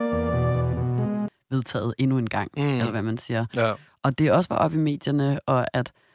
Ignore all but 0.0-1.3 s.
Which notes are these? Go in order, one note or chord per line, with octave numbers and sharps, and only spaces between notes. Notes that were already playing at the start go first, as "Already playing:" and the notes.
Already playing: A#3 D5
E2
B2
E2
B2
G#3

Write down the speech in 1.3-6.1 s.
vedtaget endnu en gang, mm. eller hvad man siger. Ja. Og det også var op i medierne, og at